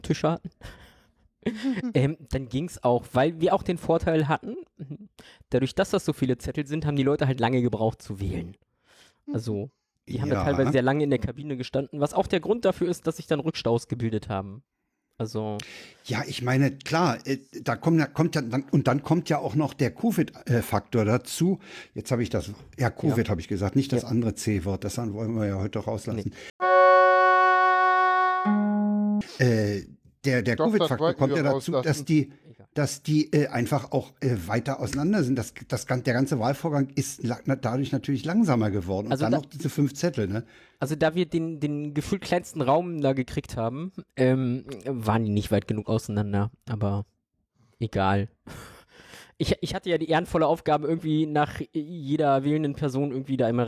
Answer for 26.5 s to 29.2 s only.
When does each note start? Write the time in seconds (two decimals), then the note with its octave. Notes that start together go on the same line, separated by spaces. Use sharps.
26.62 F#4 C#5
28.45 G#3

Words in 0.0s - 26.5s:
Tische hatten. ähm, dann ging es auch, weil wir auch den Vorteil hatten, dadurch, dass das so viele Zettel sind, haben die Leute halt lange gebraucht zu wählen. Also, die haben ja. da teilweise sehr lange in der Kabine gestanden, was auch der Grund dafür ist, dass sich dann Rückstaus gebildet haben. Also. Ja, ich meine, klar, äh, da kommt ja, kommt ja, dann, und dann kommt ja auch noch der Covid-Faktor dazu. Jetzt habe ich das, ja, Covid ja. habe ich gesagt, nicht das ja. andere C-Wort, das wollen wir ja heute rauslassen.